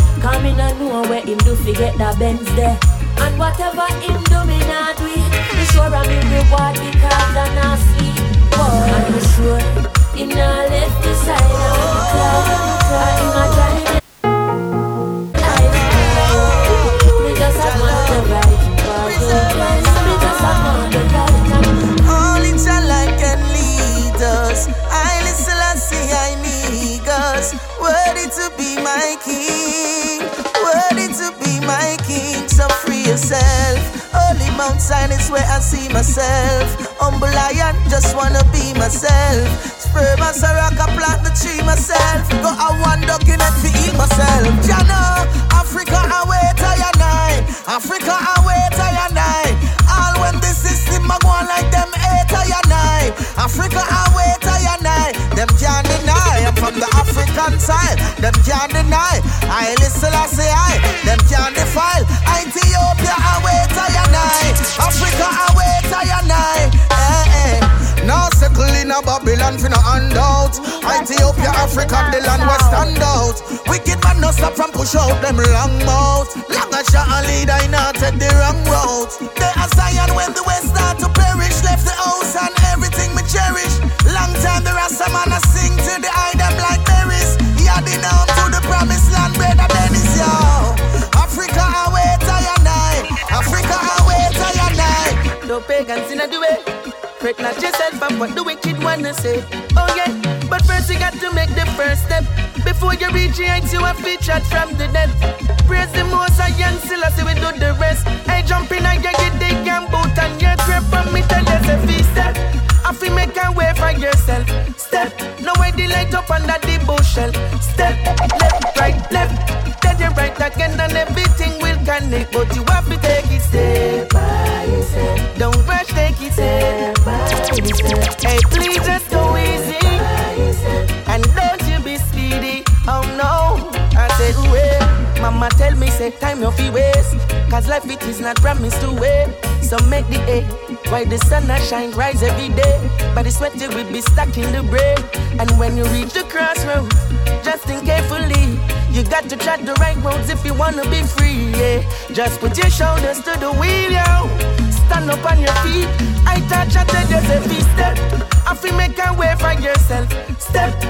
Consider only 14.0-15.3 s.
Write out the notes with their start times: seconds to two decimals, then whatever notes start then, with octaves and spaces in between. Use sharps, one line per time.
14.24 A#2 G#4
14.47 F3 A#3 A#4
14.72 A#2 G#4
14.95 F3 A#3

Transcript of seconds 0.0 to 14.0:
Come in and know where him do forget the Benz there. And whatever him do, me not do be sure I'm in reward because I'm not sweet Boy, and me sure? He not left the side And me cry, me cry, him a dry me